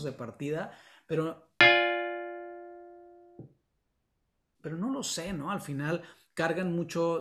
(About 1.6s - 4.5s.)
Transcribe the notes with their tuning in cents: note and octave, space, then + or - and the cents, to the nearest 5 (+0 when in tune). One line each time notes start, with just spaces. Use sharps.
F4 +0 D5 +0 G#5 +0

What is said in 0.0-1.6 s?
de partida, pero,